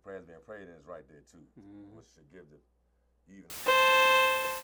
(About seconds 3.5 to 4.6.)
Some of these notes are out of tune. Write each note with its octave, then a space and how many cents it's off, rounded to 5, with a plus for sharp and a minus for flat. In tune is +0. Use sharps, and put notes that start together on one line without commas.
C5 +0 A5 +0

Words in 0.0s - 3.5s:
prayers being prayed in is right there too, Mm-hmm. which should give the even